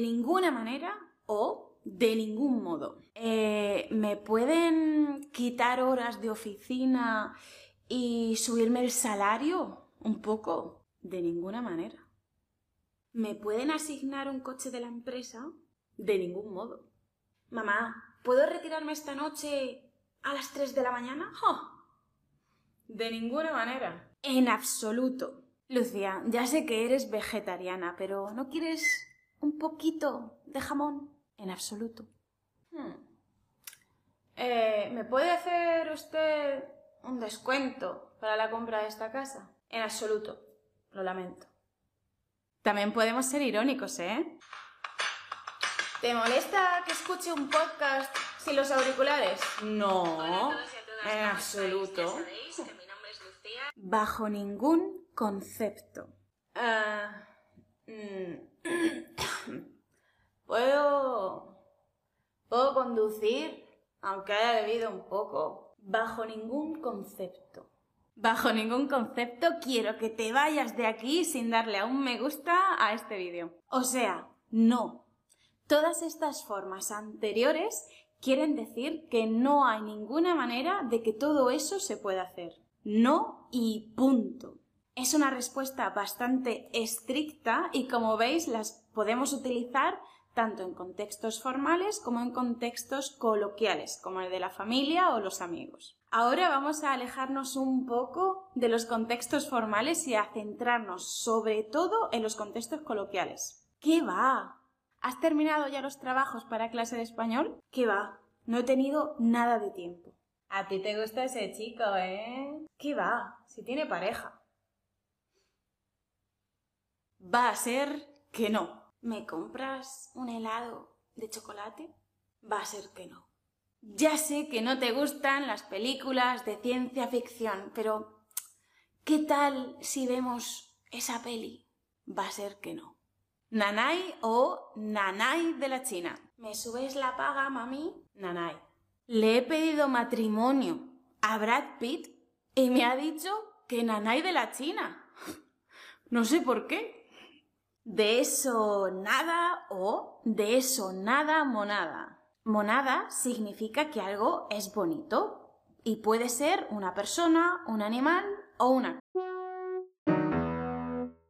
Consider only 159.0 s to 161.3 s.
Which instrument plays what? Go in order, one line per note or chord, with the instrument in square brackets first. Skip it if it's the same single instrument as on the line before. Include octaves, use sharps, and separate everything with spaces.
[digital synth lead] F#4
[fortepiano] D#3 F#3 D4 [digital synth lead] D#4
[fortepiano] E2 [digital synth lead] B3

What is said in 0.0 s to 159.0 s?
ninguna manera o de ningún modo. Eh, ¿Me pueden quitar horas de oficina y subirme el salario un poco? De ninguna manera. ¿Me pueden asignar un coche de la empresa? De ningún modo. Mamá, ¿puedo retirarme esta noche a las 3 de la mañana? De ninguna manera. En absoluto. Lucía, ya sé que eres vegetariana, pero ¿no quieres un poquito de jamón? En absoluto. Hmm. Eh, ¿Me puede hacer usted un descuento para la compra de esta casa? En absoluto. Lo lamento. También podemos ser irónicos, ¿eh? ¿Te molesta que escuche un podcast sin los auriculares? No, en absoluto. Bajo ningún concepto. Ah, mm. Puedo... Puedo conducir, aunque haya bebido un poco. Bajo ningún concepto. Bajo ningún concepto quiero que te vayas de aquí sin darle a un me gusta a este vídeo. O sea, no. Todas estas formas anteriores quieren decir que no hay ninguna manera de que todo eso se pueda hacer. No y punto. Es una respuesta bastante estricta y como veis las podemos utilizar tanto en contextos formales como en contextos coloquiales, como el de la familia o los amigos. Ahora vamos a alejarnos un poco de los contextos formales y a centrarnos sobre todo en los contextos coloquiales. ¿Qué va? ¿Has terminado ya los trabajos para clase de español? ¿Qué va? No he tenido nada de tiempo. A ti te gusta ese chico, ¿eh? ¿Qué va? Si tiene pareja. Va a ser que no. ¿Me compras un helado de chocolate? Va a ser que no. Ya sé que no te gustan las películas de ciencia ficción, pero ¿qué tal si vemos esa peli? Va a ser que no. Nanay o Nanay de la China. ¿Me subes la paga, mami? Nanay. Le he pedido matrimonio a Brad Pitt y me ha dicho que Nanay de la China. No sé por qué de eso nada o de eso nada monada. Monada significa que algo es bonito y puede ser una persona, un animal o una